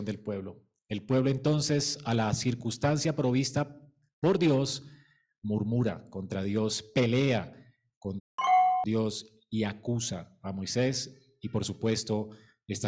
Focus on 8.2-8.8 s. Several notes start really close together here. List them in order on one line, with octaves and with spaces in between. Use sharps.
C6 G5 C#6 F#5